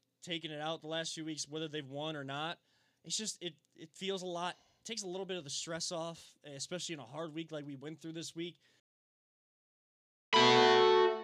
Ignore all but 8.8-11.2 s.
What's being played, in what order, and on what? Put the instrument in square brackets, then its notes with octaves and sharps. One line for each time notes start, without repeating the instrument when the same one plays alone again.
[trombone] A3 [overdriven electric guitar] F#4 B5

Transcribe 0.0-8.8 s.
taken it out the last few weeks, whether they've won or not. It's just it it feels a lot. Takes a little bit of the stress off, especially in a hard week like we went through this week.